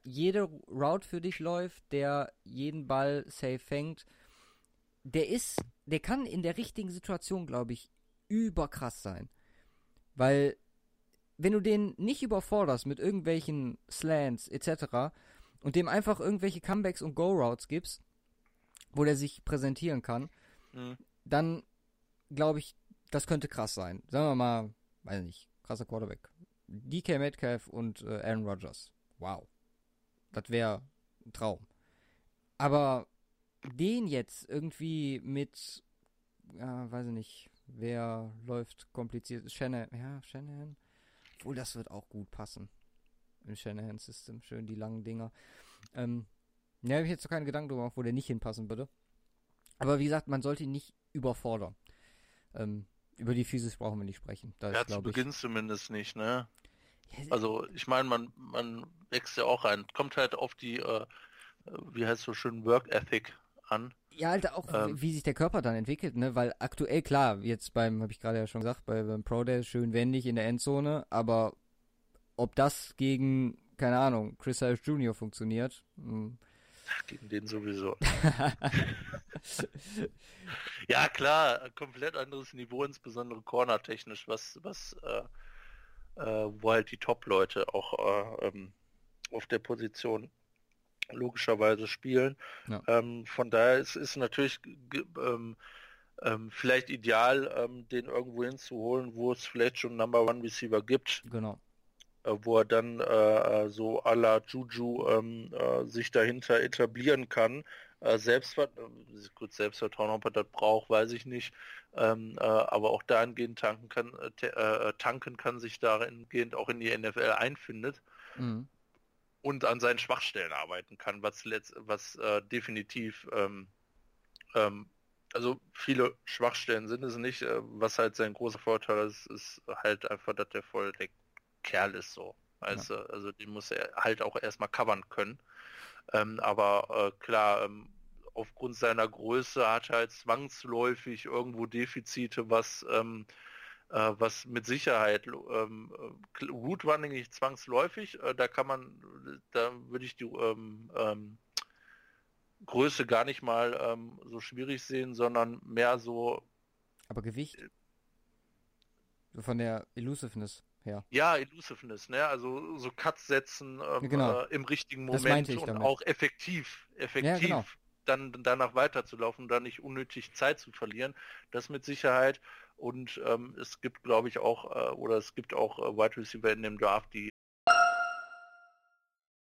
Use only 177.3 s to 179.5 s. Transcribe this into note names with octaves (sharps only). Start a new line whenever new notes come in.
F5 E6 F6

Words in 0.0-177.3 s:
jede Route für dich läuft, der jeden Ball safe fängt. Der ist, der kann in der richtigen Situation, glaube ich, überkrass sein. Weil, wenn du den nicht überforderst mit irgendwelchen Slants etc. und dem einfach irgendwelche Comebacks und Go-Routes gibst, wo der sich präsentieren kann, Dann glaube ich, das könnte krass sein. Sagen wir mal, weiß nicht, krasser Quarterback. DK Metcalf und äh, Aaron Rodgers. Wow. Das wäre ein Traum. Aber den jetzt irgendwie mit, ja, weiß ich nicht, wer läuft kompliziert, Shanahan, ja, Shanahan. Obwohl, das wird auch gut passen. Im Shanahan-System. Schön die langen Dinger. Ähm, ja, habe ich jetzt noch keine Gedanken drüber gemacht, wo der nicht hinpassen würde. Aber wie gesagt, man sollte ihn nicht überfordern. Ähm, über die Physis brauchen wir nicht sprechen. Da Ja, ist, zu glaube ich. Beginn zumindest nicht, ne? Also ich meine, man, man wächst ja auch rein. Kommt halt auf die, äh, wie heißt so schön, Work Ethic an. Ja, Alter, auch ähm, wie sich der Körper dann entwickelt, ne? Weil aktuell, klar, jetzt beim, habe ich gerade ja schon gesagt, bei, beim Pro Day schön wendig in der Endzone, aber ob das gegen, keine Ahnung, Chris Harris Jr. funktioniert, mh. Gegen den sowieso. ja, klar, komplett anderes Niveau, insbesondere cornertechnisch, was, was, äh, äh, wo halt die Top-Leute auch äh, ähm, auf der Position logischerweise spielen. Ja. Ähm, von daher ist es natürlich ähm, ähm, vielleicht ideal, ähm, den irgendwo hinzuholen, wo es vielleicht schon Number One Receiver gibt. Genau. Äh, wo er dann äh, so à la Juju ähm, äh, sich dahinter etablieren kann. Äh, Selbstvertrauen, äh, gut, Selbstvertrauen, ob er das braucht, weiß ich nicht. Ähm, äh, aber auch dahingehend tanken kann, äh, tanken kann sich dahingehend auch in die NFL einfindet. Mhm und an seinen Schwachstellen arbeiten kann, was letzt, was äh, definitiv ähm, ähm, also viele Schwachstellen sind es nicht, äh, was halt sein großer Vorteil ist, ist halt einfach, dass der voll der Kerl ist so. Also, ja. also den muss er halt auch erstmal covern können. Ähm, aber äh, klar, ähm, aufgrund seiner Größe hat er halt zwangsläufig irgendwo Defizite, was ähm, äh, was mit Sicherheit ähm, äh, Root Running nicht zwangsläufig, äh, da kann man, da würde ich die ähm, ähm, Größe gar nicht mal ähm, so schwierig sehen, sondern mehr so. Aber Gewicht? Von der Elusiveness her. Ja, Elusiveness, ne? Also so Cuts setzen ähm, genau. äh, im richtigen Moment und damit. auch effektiv, effektiv ja, genau. dann danach weiterzulaufen dann nicht unnötig Zeit zu verlieren. Das mit Sicherheit. Und ähm, es gibt, glaube ich, auch, äh, oder es gibt auch äh, Wide Receiver in dem Draft, die